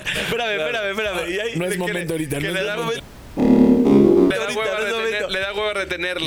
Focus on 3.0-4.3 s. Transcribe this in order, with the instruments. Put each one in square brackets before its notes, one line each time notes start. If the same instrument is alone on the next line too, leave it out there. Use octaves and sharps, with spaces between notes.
[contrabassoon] D1 [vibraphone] B3 D4 A#4
[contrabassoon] C#2 [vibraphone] F4 G4
[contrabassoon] B1
F#2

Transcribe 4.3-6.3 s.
Le da, ahorita, hueva no es retener- momento. le da hueva retenerla.